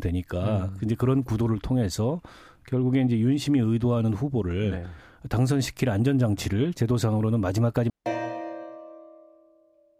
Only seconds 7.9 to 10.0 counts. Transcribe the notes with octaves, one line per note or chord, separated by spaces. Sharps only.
E4 C5 D5 D#5 F5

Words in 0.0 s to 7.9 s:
되니까 음. 이제 그런 구도를 통해서 결국에 이제 윤심이 의도하는 후보를 네. 당선시킬 안전장치를 제도상으로는 마지막까지